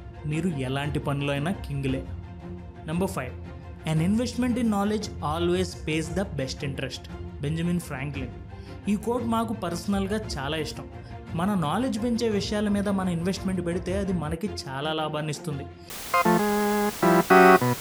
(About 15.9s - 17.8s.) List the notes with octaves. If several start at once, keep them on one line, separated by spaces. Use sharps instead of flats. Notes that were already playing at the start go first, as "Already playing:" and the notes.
C5 F5 C6 D#6
F3 A3
G#3
F3 G3 E4
F#3 C#4 F#4 G4 E5 D#6
B2